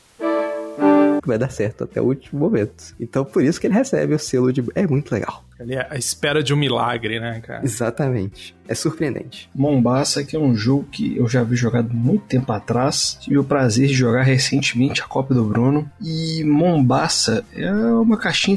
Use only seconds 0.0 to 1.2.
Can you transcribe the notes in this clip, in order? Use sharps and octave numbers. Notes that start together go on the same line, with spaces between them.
A3 E4 A4 D5
D3 G3 D4 G4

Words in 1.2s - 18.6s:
que vai dar certo até o último momento. Então por isso que ele recebe o selo de. É muito legal. Ele é a espera de um milagre, né, cara? Exatamente. É surpreendente. Mombasa, que é um jogo que eu já vi jogado muito tempo atrás. Tive o prazer de jogar recentemente a cópia do Bruno. E Mombasa é uma caixinha